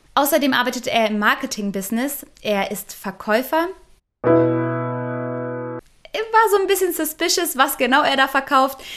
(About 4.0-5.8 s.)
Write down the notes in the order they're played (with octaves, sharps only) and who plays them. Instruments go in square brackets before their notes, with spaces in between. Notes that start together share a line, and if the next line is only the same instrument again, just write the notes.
[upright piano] B2 B3 E4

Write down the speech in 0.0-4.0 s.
Außerdem arbeitet er im Marketing-Business. Er ist Verkäufer.